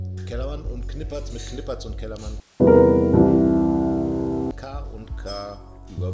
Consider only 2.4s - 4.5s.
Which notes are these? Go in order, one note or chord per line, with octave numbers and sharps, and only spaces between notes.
E2 C3 E3 G3 B4
A#4
B4
C2 C3 E3